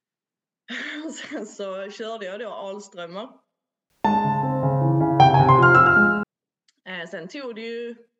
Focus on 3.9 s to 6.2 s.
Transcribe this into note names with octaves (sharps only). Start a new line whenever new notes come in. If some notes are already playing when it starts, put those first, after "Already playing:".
G#3 A5
C#3
C4
C#3
E3
C#3
C3 G5
G#5
C3
C6
F3 F6
F3 E6
F6
G#3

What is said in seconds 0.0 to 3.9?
Och sen så körde jag då Alströmer.